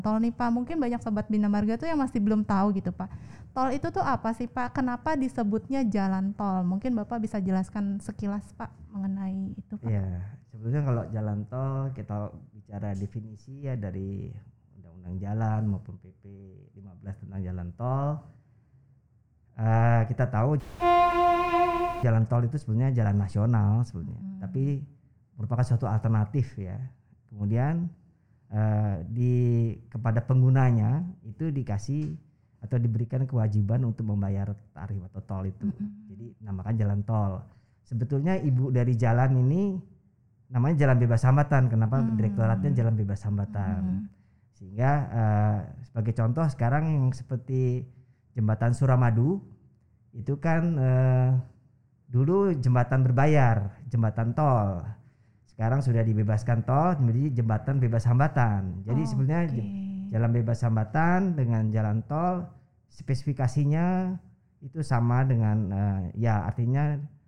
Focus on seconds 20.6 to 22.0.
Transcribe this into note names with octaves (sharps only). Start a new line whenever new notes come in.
F4
F4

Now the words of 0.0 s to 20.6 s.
tol nih Pak, mungkin banyak sobat Bina Marga tuh yang masih belum tahu gitu Pak. Tol itu tuh apa sih Pak? Kenapa disebutnya jalan tol? Mungkin Bapak bisa jelaskan sekilas Pak mengenai itu Pak. Ya, sebetulnya kalau jalan tol kita bicara definisi ya dari Undang-Undang Jalan maupun PP 15 tentang jalan tol. Eh, kita tahu